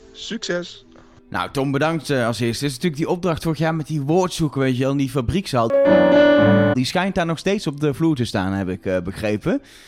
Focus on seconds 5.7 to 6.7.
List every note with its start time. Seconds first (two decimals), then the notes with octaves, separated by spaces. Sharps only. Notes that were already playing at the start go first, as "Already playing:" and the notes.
Already playing: C#4
5.85 F#2 E3 B3 D4
6.12 D4
6.38 A1 G2 D3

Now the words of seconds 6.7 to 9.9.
Die schijnt daar nog steeds op de vloer te staan, heb ik eh, begrepen.